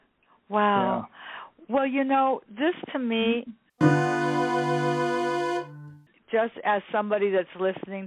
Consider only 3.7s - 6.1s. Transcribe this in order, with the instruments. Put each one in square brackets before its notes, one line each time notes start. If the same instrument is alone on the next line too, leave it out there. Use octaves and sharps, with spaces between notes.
[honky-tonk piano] D3 [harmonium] B3 [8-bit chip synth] F4 B4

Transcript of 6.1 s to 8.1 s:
just as somebody that's listening